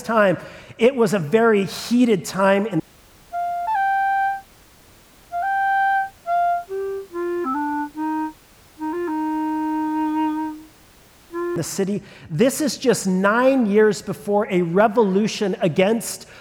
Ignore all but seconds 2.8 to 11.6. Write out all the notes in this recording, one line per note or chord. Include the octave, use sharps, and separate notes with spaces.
F5
A5
G5
F5
G5
F5
G4
F4
C4
D4
D#4
D#4
F4
D#4
F4